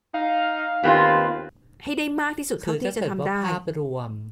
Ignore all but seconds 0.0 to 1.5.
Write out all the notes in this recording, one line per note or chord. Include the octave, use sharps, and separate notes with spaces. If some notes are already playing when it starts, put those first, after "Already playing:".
D#4 F5
D#2 B3 C4 F4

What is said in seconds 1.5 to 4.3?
ให้ได้มากที่สุดคืเท่าอถ้าที่จะเกิดทำว่าได้ภาพรวม